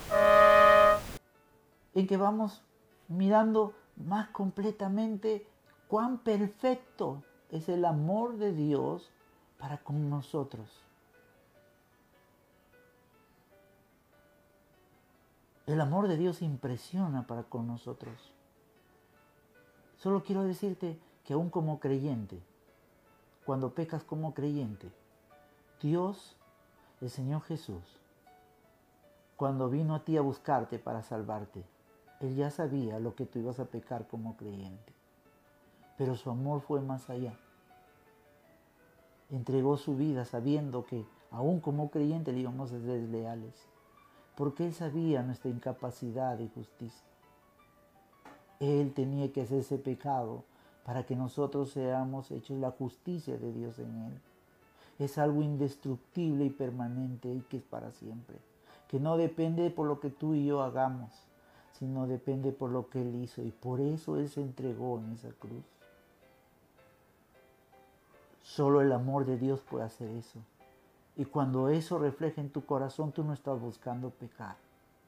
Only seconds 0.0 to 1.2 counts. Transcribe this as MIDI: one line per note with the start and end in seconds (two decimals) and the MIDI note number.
0.12 0.94 56
0.12 0.94 74
0.12 0.94 75